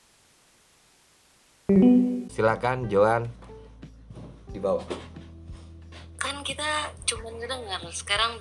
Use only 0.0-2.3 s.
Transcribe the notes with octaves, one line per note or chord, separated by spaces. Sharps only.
G3
F#3
B3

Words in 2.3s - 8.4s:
Silakan Joan di bawah kan kita cuma ngedengar sekarang